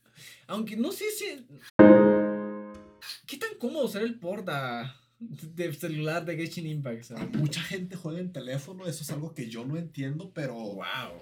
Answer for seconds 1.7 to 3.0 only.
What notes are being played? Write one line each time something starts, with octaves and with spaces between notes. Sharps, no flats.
G#3 D#4 C5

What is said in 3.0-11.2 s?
¿Qué tan cómodo será el port a- de celular de Genshin Impact? ¿sabes? Mucha gente juega en teléfono, eso es algo que yo no entiendo, pero Wow.